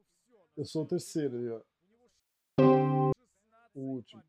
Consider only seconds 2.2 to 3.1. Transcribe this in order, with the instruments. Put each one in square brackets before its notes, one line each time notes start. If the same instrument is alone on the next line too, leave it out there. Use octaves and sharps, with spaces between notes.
[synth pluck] D3 C4 G4 C5